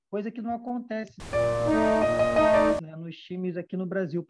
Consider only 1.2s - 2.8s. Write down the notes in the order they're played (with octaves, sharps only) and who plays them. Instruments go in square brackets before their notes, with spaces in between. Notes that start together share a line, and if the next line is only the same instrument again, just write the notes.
[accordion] A#2 [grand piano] D5
[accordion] A3 D#4
[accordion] A#2 [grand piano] D#5
[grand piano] D#5
[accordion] A3 D#4 [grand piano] D#5
[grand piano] D5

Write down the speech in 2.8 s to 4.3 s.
né, nos times aqui no Brasil,